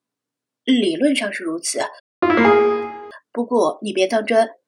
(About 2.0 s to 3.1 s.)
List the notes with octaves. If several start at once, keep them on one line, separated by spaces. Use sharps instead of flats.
F4
E4
A#3
G#4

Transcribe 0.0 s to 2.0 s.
：“理论上是如此，